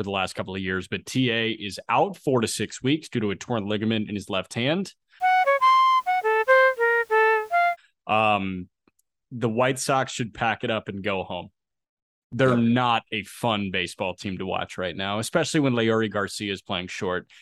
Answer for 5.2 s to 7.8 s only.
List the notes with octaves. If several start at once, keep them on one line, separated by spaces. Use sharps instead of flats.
F#5
C#5
C6
F#5
A4
C5
A#4
A4
F5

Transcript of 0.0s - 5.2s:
the last couple of years, but TA is out four to six weeks due to a torn ligament in his left hand.